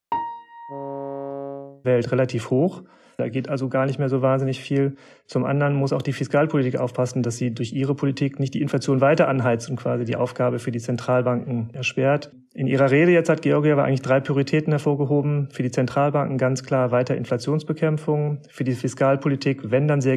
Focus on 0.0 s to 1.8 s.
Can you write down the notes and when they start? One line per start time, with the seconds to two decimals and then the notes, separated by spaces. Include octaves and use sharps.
0.12 A#5
0.72 C#3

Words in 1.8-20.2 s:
Welt relativ hoch. Da geht also gar nicht mehr so wahnsinnig viel. Zum anderen muss auch die Fiskalpolitik aufpassen, dass sie durch ihre Politik nicht die Inflation weiter anheizt und quasi die Aufgabe für die Zentralbanken erschwert. In ihrer Rede jetzt hat Georgieva eigentlich drei Prioritäten hervorgehoben. Für die Zentralbanken ganz klar weiter Inflationsbekämpfung. Für die Fiskalpolitik, wenn dann sehr